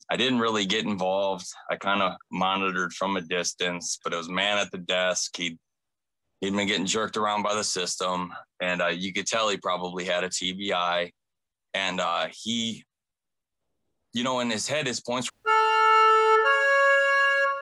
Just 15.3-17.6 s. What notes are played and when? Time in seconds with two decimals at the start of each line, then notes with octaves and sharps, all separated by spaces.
15.47 A4 F6
16.45 C#5 F6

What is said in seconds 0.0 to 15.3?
I didn't really get involved. I kind of monitored from a distance, but it was man at the desk. He'd he'd been getting jerked around by the system, and uh, you could tell he probably had a TBI. And uh, he, you know, in his head, his points